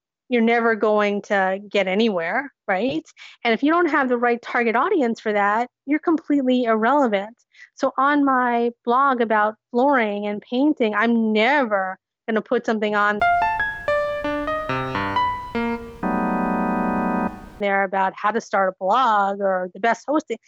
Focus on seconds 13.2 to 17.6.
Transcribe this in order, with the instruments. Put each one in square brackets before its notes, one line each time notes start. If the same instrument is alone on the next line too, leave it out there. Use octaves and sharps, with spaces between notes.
[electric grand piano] F5
A5
G#6
D5
D4
D#5
C3
G2
B5
A#3
[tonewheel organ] F#3 G3 A3 B3 D#4